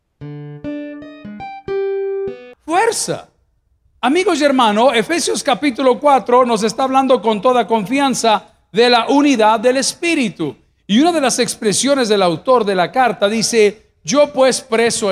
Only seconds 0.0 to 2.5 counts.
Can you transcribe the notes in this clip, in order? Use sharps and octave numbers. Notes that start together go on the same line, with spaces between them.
D3
D4
D#5
G#3
G5
G4
B3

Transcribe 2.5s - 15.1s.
fuerza. Amigos y hermanos, Efesios capítulo 4 nos está hablando con toda confianza de la unidad del Espíritu. Y una de las expresiones del autor de la carta dice, yo pues preso